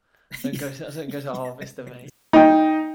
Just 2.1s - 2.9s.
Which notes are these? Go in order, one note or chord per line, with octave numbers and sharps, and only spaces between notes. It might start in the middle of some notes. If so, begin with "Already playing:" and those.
D#4 G5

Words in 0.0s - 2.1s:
don't go. To, don't go to harvester, mate.